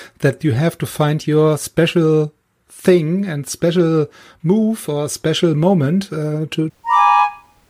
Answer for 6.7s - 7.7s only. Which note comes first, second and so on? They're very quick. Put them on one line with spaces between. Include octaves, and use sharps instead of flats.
A#5 B5 D6 G#5